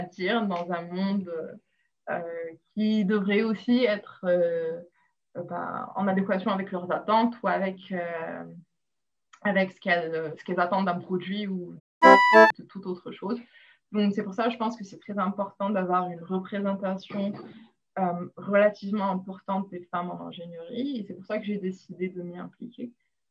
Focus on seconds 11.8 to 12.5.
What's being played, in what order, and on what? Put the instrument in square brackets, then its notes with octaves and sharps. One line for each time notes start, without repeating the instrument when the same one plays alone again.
[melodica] G3 C4 E4 B5
A3 E4 A5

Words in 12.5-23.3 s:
de toute autre chose. Donc, c'est pour ça que je pense que c'est très important d'avoir une représentation euh, relativement importante des femmes en ingénierie. Et c'est pour ça que j'ai décidé de m'y impliquer.